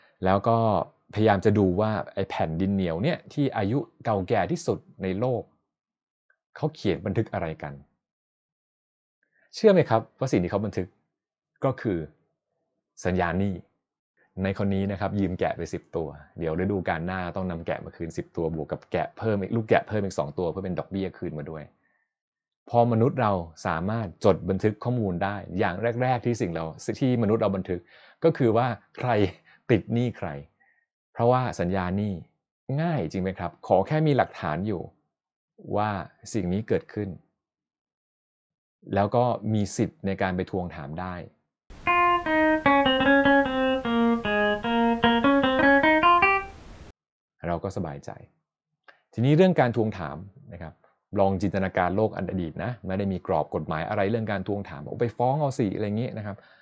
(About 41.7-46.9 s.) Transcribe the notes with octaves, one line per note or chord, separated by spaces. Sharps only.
F4
D#4
C#4
C4
C4
C#4
C#4
C4
A#3
G#3
A#3
A#3
C#4
C4
D#4
C#4
D#4
F4
G4